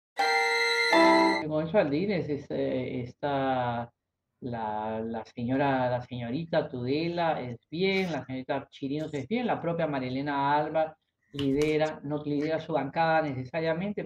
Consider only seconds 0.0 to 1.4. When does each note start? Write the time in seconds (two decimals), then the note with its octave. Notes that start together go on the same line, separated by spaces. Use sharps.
0.19 A#4 G5 A5 B6 C7
0.93 F2 G3 E4 A5